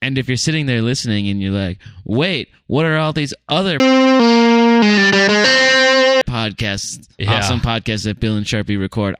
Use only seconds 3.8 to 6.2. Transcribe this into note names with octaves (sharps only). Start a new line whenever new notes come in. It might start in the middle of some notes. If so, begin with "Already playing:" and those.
Already playing: C4
A#3
G#3
G3
G3
G#3
C4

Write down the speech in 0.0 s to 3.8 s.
And if you're sitting there listening and you're like, wait, what are all these other